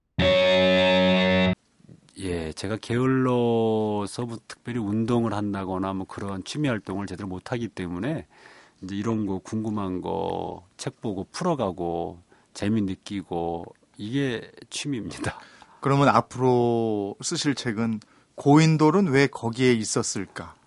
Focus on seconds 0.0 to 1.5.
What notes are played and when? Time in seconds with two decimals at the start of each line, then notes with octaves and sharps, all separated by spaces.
0.19 F#2 C#5